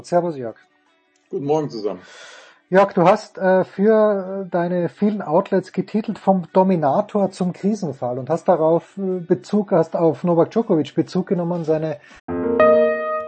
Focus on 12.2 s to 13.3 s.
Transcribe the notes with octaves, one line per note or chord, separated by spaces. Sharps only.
F2
A#3
A#3 D#5